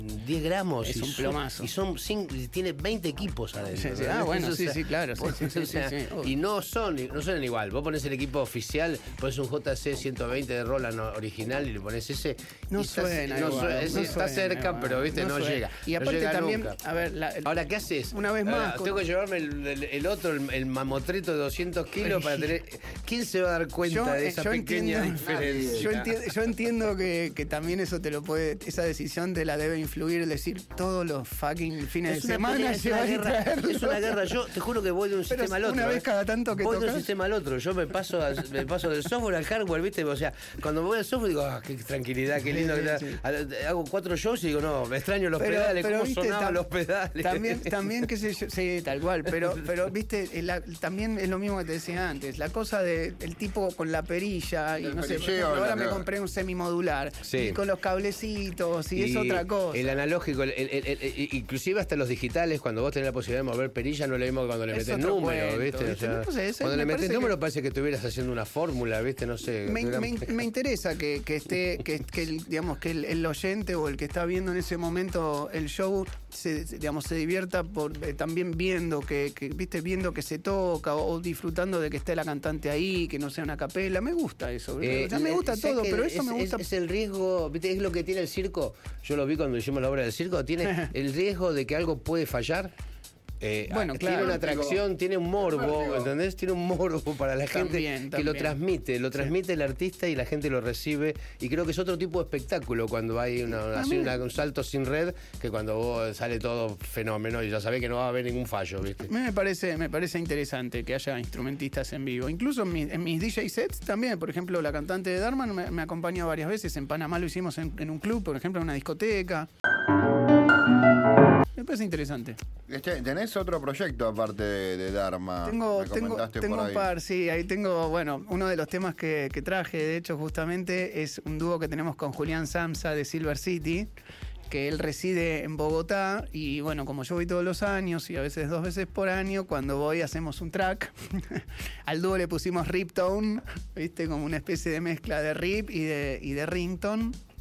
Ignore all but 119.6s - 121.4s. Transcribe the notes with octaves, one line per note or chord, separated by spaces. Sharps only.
G6
G2
B1
D4
F6
B2
E5
B1
G#1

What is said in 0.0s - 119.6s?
10 gramos. Es y un son- plomazo. Y son cin- y tiene 20 equipos adentro. Sí, sí. ¿entendés? Ah, bueno, sí, sea, sí, claro, o sea. Y no son, no suenan igual. Vos pones el equipo oficial, pones un JC 120 de Roland original y le pones ese. No suena no igual, no sí, está suena cerca, igual, pero viste, no, llega. Y aparte llega también, nunca. a ver, la- el- Ahora, ¿qué haces? Una vez Ahora, más, con- Tengo que llevarme el, el- el otro, el, mamotreto de 200 kilos para tener. ¿Quién se va a dar cuenta de esa pequeña entiendo, diferencia? Yo entiendo, yo entiendo que, que también eso te lo puede, esa decisión te la debe influir, es decir, todos los fucking fines Es de semana es una guerra, es una guerra. Yo te juro que voy de un Pero sistema al otro. una vez ¿eh? cada tanto que voy de un tocas. sistema al otro. Yo me paso, al- me paso del software al hardware, ¿viste? O sea, cuando me voy al software digo, ah, qué tranquilidad, qué lindo. Sí, sí. Hago cuatro shows y digo, no, me extraño los Pero- pedales, pero, cómo viste, sonaban los pedales. También, también qué sé yo, sí, tal cual, pero, pero viste, eh, la- también es lo mismo que te decía antes, la cosa del tipo con la perilla, y El no sé, por perilleo, ejemplo, ahora me compré un semimodular, Sí. y con los cablecitos, y, es otra cosa. El analógico, el- el- el- inclusive hasta los digitales, cuando vos tenés la posibilidad de mover perilla, no es lo mismo que cuando le Es metés número, cuento, ¿viste? O ¿viste? sea, No sé, eso cuando me le metés número que- parece que estuvieras haciendo una fórmula, ¿viste? No sé. me, me- me interesa que, que esté, que, que digamos, que el oyente o el que está viendo en ese momento el show se, digamos, se divierta por eh, también viendo que, que, viste, viendo que se toca o, disfrutando de que esté la cantante ahí, que no sea una capela. Me gusta eso. Eh, o sea, me gusta ¿sabes todo, pero eso es, me gusta. Es, es el riesgo, ¿viste? Es lo que tiene el circo. Yo lo vi cuando hicimos la obra del circo. Tiene el riesgo de que algo puede fallar. Eh, Bueno, claro. Tiene una atracción, tiene un morbo. ¿entendés? Tiene un morbo para la gente También, que lo transmite. Lo transmite el artista y la gente lo recibe. Y creo que es otro tipo de espectáculo cuando hay una, así También. una- un salto sin red que cuando vos sale todo fenómeno y ya sabés que no va a haber ningún fallo, ¿viste? Me parece, me parece interesante que haya instrumentistas en vivo. Incluso en, mi- en mis DJ sets también. Por ejemplo, la cantante de Darman me, me acompañó varias veces. En Panamá lo hicimos en, en un club, por ejemplo, en una discoteca.